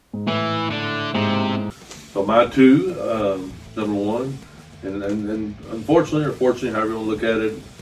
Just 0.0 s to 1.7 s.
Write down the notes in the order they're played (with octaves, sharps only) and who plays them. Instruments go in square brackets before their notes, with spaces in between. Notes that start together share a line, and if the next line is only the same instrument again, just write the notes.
[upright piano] G#2
[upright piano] A2 [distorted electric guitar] E3
[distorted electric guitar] D3
[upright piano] G#2 [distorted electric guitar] C3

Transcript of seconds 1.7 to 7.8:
So my two, um, number one, and, and and unfortunately or fortunately, however you want to look at it,